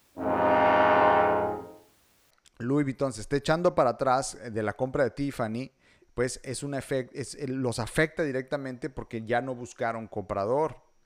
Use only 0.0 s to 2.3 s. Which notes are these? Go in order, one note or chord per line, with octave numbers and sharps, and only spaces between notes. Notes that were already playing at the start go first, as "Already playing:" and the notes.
A1 F2 G#2 C4 D#4 G#4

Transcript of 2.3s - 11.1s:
Louis Vuitton se esté echando para atrás de la compra de Tiffany, pues es un efecto, los afecta directamente porque ya no buscaron comprador